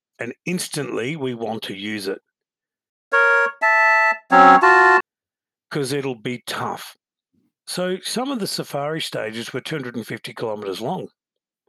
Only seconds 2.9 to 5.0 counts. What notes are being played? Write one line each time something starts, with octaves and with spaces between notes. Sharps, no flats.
A#4 C#5
E5 A5
F#3 C4 C#4 C#5
F4 F#4 A5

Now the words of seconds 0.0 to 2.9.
And instantly we want to use it